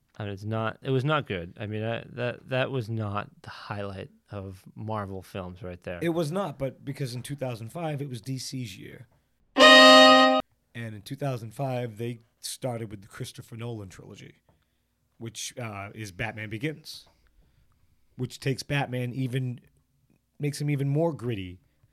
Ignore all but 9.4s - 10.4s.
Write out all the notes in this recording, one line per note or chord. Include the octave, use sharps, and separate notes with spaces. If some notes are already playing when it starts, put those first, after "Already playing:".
C4 D#5